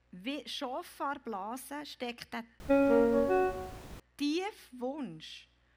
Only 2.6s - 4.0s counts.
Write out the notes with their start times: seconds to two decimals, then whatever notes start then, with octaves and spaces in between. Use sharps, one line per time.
2.70 C#4
2.89 A#3
3.09 C#4
3.29 F#4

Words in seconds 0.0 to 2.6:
diesem Schofarblasen, steckt der